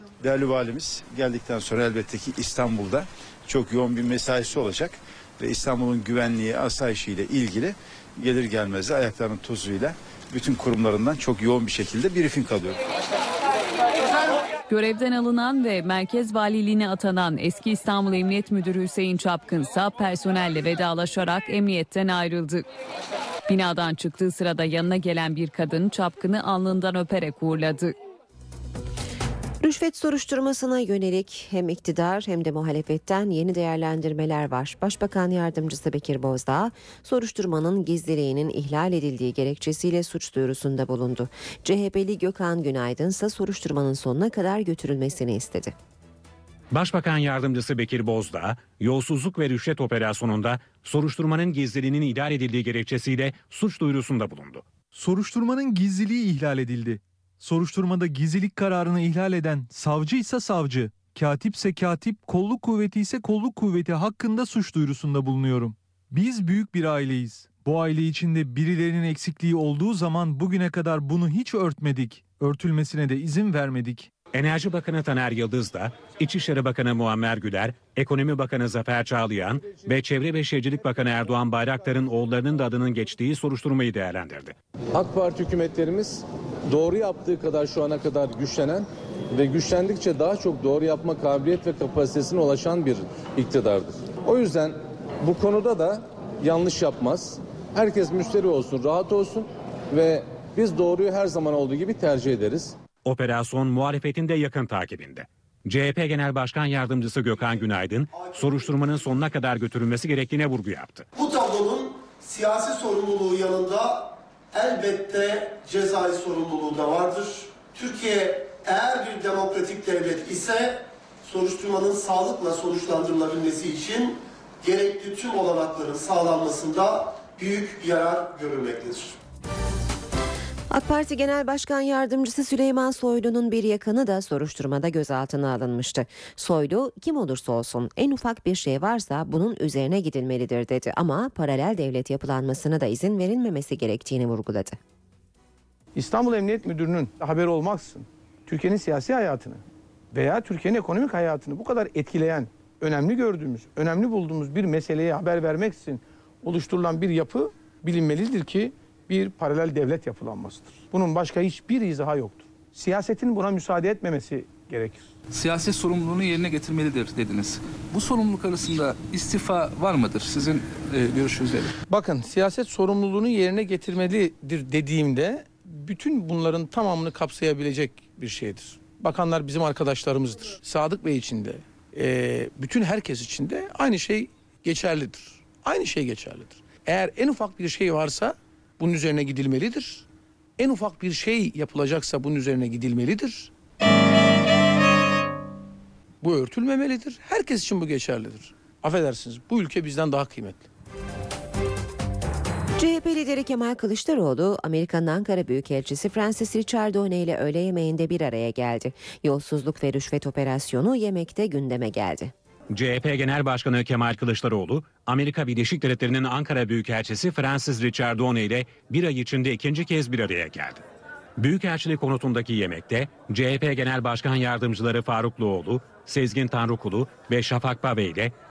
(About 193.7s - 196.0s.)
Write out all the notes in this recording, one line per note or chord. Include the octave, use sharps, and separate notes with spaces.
G#2 D#3 F#3 A#3 C#4 D5 E5
D5 E5
G2 D3 G3 C4 D5 E5
C#5 D#5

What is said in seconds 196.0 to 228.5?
Bu örtülmemelidir. Herkes için bu geçerlidir. Affedersiniz bu ülke bizden daha kıymetli. CHP lideri Kemal Kılıçdaroğlu, Amerika'nın Ankara Büyükelçisi Francis Richardone ile öğle yemeğinde bir araya geldi. Yolsuzluk ve rüşvet operasyonu yemekte gündeme geldi. CHP Genel Başkanı Kemal Kılıçdaroğlu, Amerika Birleşik Devletleri'nin Ankara Büyükelçisi Francis Richardone ile bir ay içinde ikinci kez bir araya geldi. Büyükelçilik konutundaki yemekte CHP Genel Başkan Yardımcıları Faruk Sezgin Tanrıkulu ve Şafak Bave ile